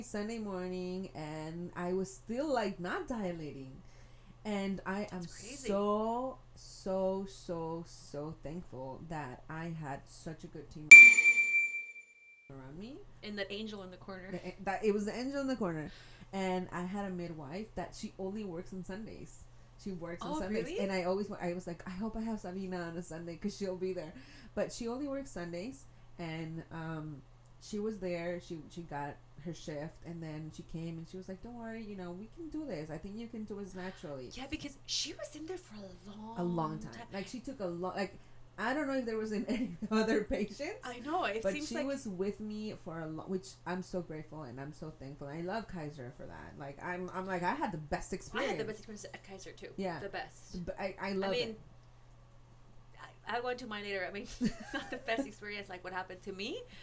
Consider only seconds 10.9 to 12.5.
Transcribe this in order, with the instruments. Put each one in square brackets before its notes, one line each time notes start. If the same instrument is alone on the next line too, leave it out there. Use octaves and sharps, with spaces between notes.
[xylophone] D7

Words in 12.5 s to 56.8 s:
around me. and that angel in the corner. The- That it was the angel in the corner. And I had a midwife that she only works on Sundays. She works on Oh, Sundays, really? and I always wa- I was like, I hope I have Sabina on a Sunday because she'll be there. But she only works Sundays, and um, she was there. She she got her shift, and then she came and she was like, "Don't worry, you know, we can do this. I think you can do this naturally." Yeah, because she was in there for a long, A long time. Like she took a lot like. I don't know if there was in any other patients. I know. It but she like was with me for a long, which I'm so grateful and I'm so thankful. I love Kaiser for that. Like I'm, I'm like I had the best experience I had the best experience at Kaiser too. Yeah. the best. But I, I love I mean, it. I, I went to mine later. I mean, not the best experience like what happened to me,